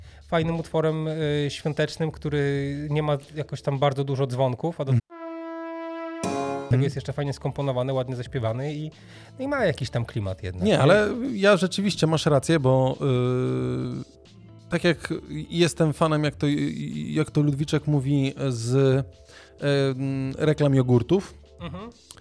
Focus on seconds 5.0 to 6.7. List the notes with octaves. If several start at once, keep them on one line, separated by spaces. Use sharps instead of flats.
E4
C#3 F4